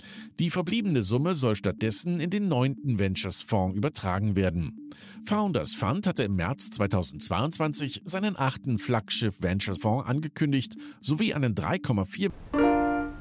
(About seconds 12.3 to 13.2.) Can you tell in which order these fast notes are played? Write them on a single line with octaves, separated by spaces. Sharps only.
D4 A#4 F4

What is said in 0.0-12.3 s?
Die verbliebene Summe soll stattdessen in den neunten Ventures Fonds übertragen werden. Founders Fund hatte im März 2022 seinen achten Flaggschiff Ventures Fonds angekündigt, sowie einen 3,4